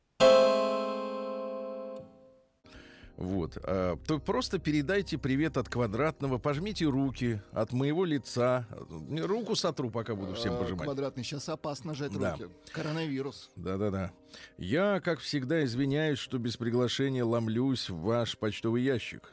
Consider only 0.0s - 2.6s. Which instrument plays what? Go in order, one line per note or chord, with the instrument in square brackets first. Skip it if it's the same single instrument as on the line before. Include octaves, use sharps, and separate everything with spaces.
[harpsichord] G#3 A3 C4 C5 E5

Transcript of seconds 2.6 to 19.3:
Вот. А, то просто передайте привет от квадратного, пожмите руки от моего лица. Руку сотру, пока буду всем А, пожимать. Квадратный. Сейчас опасно жать Да. руки. Коронавирус. Да-да-да. Я, как всегда, извиняюсь, что без приглашения ломлюсь в ваш почтовый ящик.